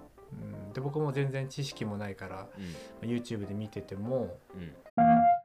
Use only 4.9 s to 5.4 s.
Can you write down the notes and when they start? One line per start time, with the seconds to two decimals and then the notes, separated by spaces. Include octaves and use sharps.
4.97 F2 E3 A#3 F5
5.17 F5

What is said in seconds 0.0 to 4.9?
うん。で僕も全然知識もないからうん。まあ YouTube で見てても、うん。